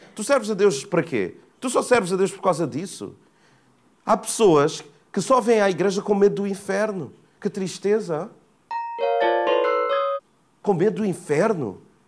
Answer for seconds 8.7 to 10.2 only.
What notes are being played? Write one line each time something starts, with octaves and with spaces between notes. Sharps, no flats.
A#5
A#4 C#5 F5
F4 C5 D5 A5 A6
E4 A4 B4 C#5 C6
C6 E6 F#6 C7
C#5 D#6 G#6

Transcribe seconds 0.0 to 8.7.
Tu serves a Deus para quê? Tu só serves a Deus por causa disso? Há pessoas que só vêm à igreja com medo do inferno. Que tristeza!